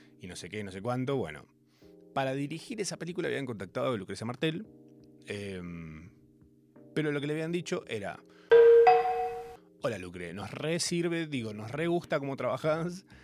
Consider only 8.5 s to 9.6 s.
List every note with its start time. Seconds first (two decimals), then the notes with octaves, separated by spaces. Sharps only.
8.51 A#4
8.87 F#5